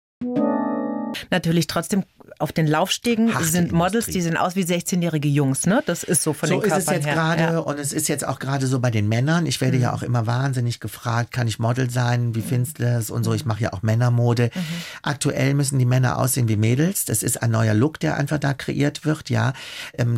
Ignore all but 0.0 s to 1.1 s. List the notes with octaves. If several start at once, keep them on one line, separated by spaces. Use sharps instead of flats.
B3
A3 C#4 D4 D#5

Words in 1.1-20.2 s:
natürlich trotzdem auf den Laufstegen Harte sind Models, Industrie. die sehen aus wie 16-jährige Jungs, ne? Das ist so von so den ist es Körpern jetzt her. gerade Ja. Mhm. und es ist jetzt auch gerade so bei den Männern. Ich werde ja auch immer wahnsinnig gefragt, kann ich Model sein? Wie findest du das? Und so, ich mache ja auch Männermode. Mhm. Aktuell müssen die Männer aussehen wie Mädels. Das ist ein neuer Look, der einfach da kreiert wird, ja. Ähm,